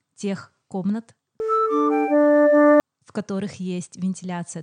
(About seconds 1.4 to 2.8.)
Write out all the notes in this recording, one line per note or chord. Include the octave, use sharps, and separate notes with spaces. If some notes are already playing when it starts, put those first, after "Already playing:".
Already playing: A4
E6
D4 D6
G5
D4 D5
D4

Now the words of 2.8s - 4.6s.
в которых есть вентиляция.